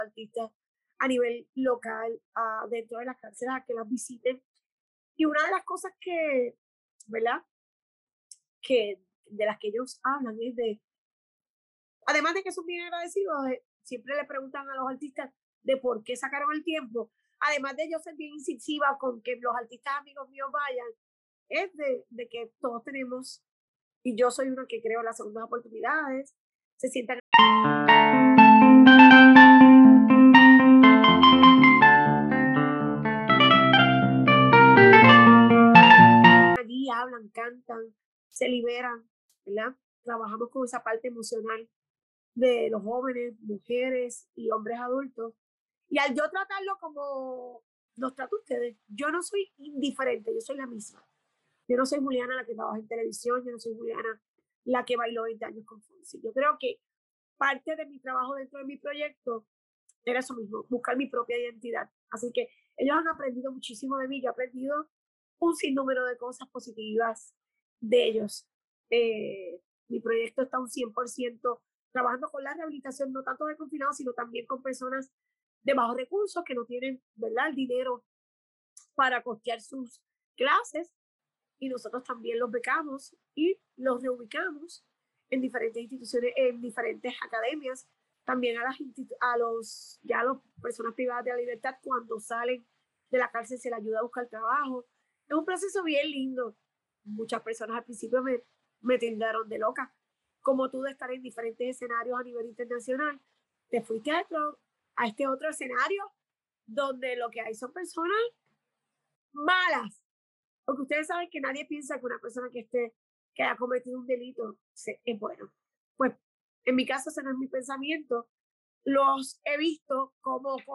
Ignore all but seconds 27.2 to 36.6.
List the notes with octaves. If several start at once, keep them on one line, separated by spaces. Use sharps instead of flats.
A#5
A3 C6
D3
A3 A#5
C4
A3 A5
C4
C4 G5
A5
C4 G5
C4 A5
C4
A3
C4
C4 A#5
C4
A3 C6
F2 C6
C6
C4
C6
D2
C6
D3 A5
D2
C4
D3
D2
A3
C2 E5
D5
C2 E5
G5
C2 F5
C2
C2 D5
C2 A#4
A#2 G4
A4
A#2 C5
D5
A#3
A#3
F3 A5
A#5
A5
A#2
F3 A#5